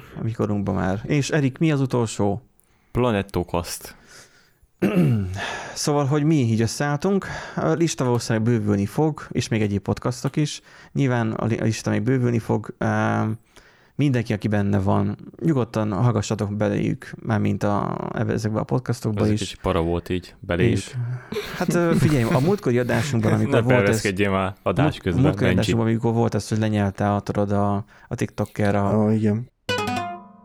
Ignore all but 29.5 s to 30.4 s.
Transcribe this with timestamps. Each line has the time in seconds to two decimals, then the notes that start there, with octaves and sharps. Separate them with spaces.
29.69 B4
29.78 G#4
29.87 B3
29.96 F4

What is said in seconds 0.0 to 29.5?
a mikorunkban már. És Erik, mi az utolsó? Planettokast. szóval, hogy mi így összeálltunk, a lista valószínűleg bővülni fog, és még egyéb podcastok is. Nyilván a lista még bővülni fog mindenki, aki benne van, nyugodtan hallgassatok beléjük, már mint a, ezekbe a podcastokba Ez is. Ez para volt így beléjük. És, hát figyelj, a múltkori adásunkban, amikor ne volt ez... már adás közben. A múltkori adásunkban, amikor volt ez, hogy lenyelte a, tudod, a, a TikToker a, oh, igen.